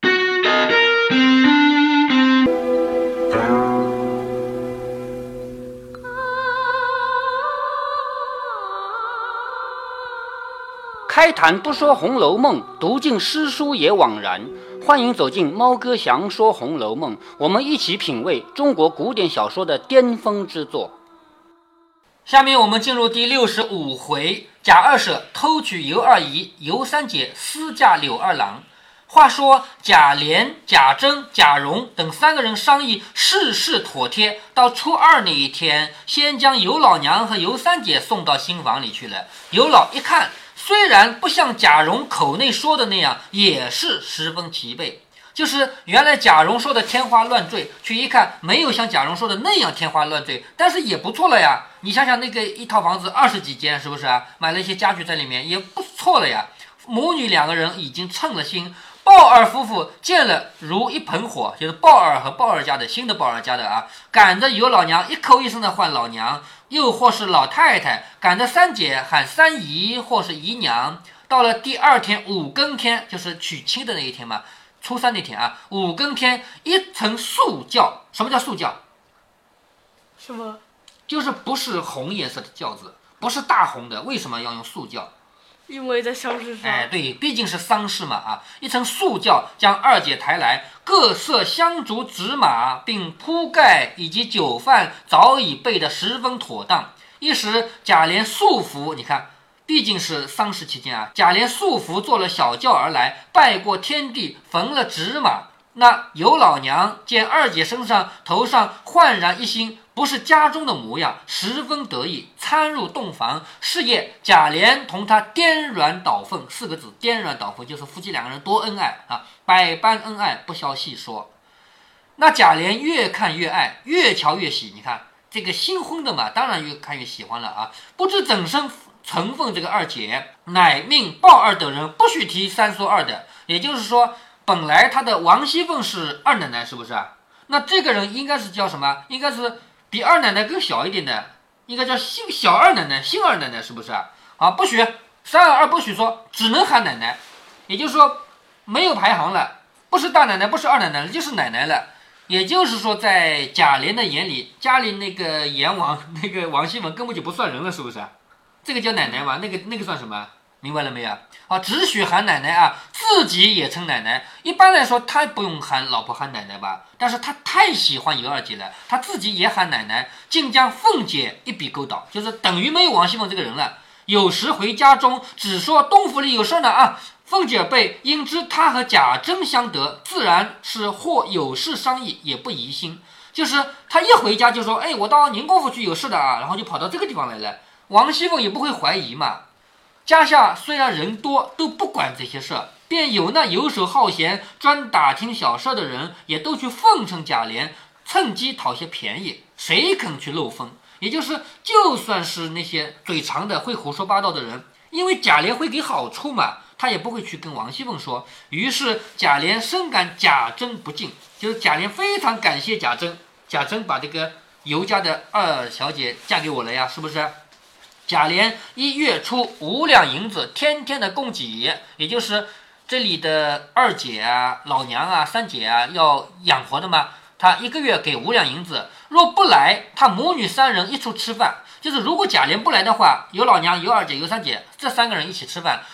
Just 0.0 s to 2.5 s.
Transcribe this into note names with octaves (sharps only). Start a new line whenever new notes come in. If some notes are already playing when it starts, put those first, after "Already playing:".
F#4
A4 D#5
A#4
C4
D4
C4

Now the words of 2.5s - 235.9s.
坛不说《红楼梦》，读尽诗书也枉然。欢迎走进猫哥祥说《红楼梦》，我们一起品味中国古典小说的巅峰之作。下面我们进入第六十五回：贾二舍偷娶尤二姨，尤三姐私嫁柳二郎。话说贾琏、贾珍、贾蓉等三个人商议事事妥帖，到初二那一天，先将尤老娘和尤三姐送到新房里去了。尤老一看。虽然不像贾蓉口内说的那样，也是十分疲惫。就是原来贾蓉说的天花乱坠，却一看没有像贾蓉说的那样天花乱坠，但是也不错了呀。你想想那个一套房子二十几间，是不是啊？买了一些家具在里面，也不错了呀。母女两个人已经称了心。鲍尔夫妇见了如一盆火，就是鲍尔和鲍尔家的新的鲍尔家的啊，赶着尤老娘一口一声的唤老娘，又或是老太太赶着三姐喊三姨或是姨娘。到了第二天五更天，就是娶亲的那一天嘛，初三那天啊，五更天一层素轿。什么叫素轿？什么？就是不是红颜色的轿子，不是大红的。为什么要用素轿？因为在丧事上，哎，对，毕竟是丧事嘛，啊，一层素轿将二姐抬来，各色香烛纸马，并铺盖以及酒饭早已备得十分妥当。一时贾琏素服，你看，毕竟是丧事期间啊，贾琏素服坐了小轿而来，拜过天地，焚了纸马。那尤老娘见二姐身上头上焕然一新。不是家中的模样，十分得意，参入洞房。是夜，贾琏同他颠鸾倒凤四个字，颠鸾倒凤就是夫妻两个人多恩爱啊，百般恩爱不消细说。那贾琏越看越爱，越瞧越喜。你看这个新婚的嘛，当然越看越喜欢了啊。不知怎生承奉这个二姐，乃命鲍二等人不许提三叔二的。也就是说，本来他的王熙凤是二奶奶，是不是？那这个人应该是叫什么？应该是。比二奶奶更小一点的，应该叫姓小二奶奶，姓二奶奶是不是啊？啊，不许三二二不许说，只能喊奶奶，也就是说没有排行了，不是大奶奶，不是二奶奶，就是奶奶了。也就是说，在贾琏的眼里，家里那个阎王 那个王熙凤根本就不算人了，是不是？这个叫奶奶嘛，那个那个算什么？明白了没有？啊，只许喊奶奶啊，自己也称奶奶。一般来说，他不用喊老婆喊奶奶吧？但是他太喜欢尤二姐了，他自己也喊奶奶，竟将凤姐一笔勾倒，就是等于没有王熙凤这个人了。有时回家中，只说东府里有事呢啊。凤姐辈因知他和贾珍相得，自然是或有事商议，也不疑心。就是他一回家就说，哎，我到宁国府去有事的啊，然后就跑到这个地方来了。王熙凤也不会怀疑嘛。家下虽然人多，都不管这些事儿，便有那游手好闲、专打听小事的人，也都去奉承贾琏，趁机讨些便宜。谁肯去漏风？也就是，就算是那些嘴长的、会胡说八道的人，因为贾琏会给好处嘛，他也不会去跟王熙凤说。于是贾琏深感贾珍不敬，就是贾琏非常感谢贾珍，贾珍把这个尤家的二小姐嫁给我了呀，是不是？贾琏一月出五两银子，天天的供给，也就是这里的二姐啊、老娘啊、三姐啊要养活的嘛。他一个月给五两银子，若不来，他母女三人一处吃饭。就是如果贾琏不来的话，有老娘、有二姐、有三姐这三个人一起吃饭。